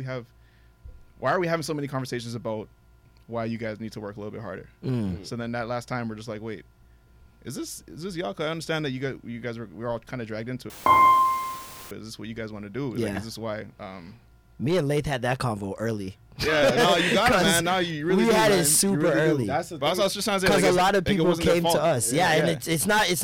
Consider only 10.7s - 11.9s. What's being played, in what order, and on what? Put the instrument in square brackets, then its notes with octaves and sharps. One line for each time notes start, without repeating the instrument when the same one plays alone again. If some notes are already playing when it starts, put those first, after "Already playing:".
[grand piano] C6